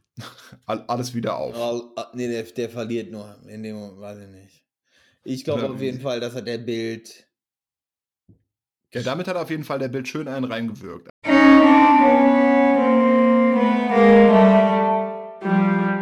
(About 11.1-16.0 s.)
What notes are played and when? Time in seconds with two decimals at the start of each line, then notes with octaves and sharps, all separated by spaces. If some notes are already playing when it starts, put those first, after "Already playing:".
11.24 C#4 D#4
11.63 C4 D4
12.01 B3 C#4
12.77 A#3 C4
13.53 A3 B3
13.91 G#3 A#3
14.29 G3 A3
15.43 F3 G3